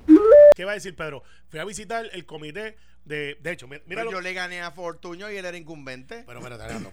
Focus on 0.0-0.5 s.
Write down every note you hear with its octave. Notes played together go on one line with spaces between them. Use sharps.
D#4
G#4
A4
D5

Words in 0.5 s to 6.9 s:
¿Qué va a decir Pedro? Fui a visitar el comité de. De hecho, mi- mira Pero lo- yo le gané a Fortuño y él era incumbente. Pero espérate, Alejandro.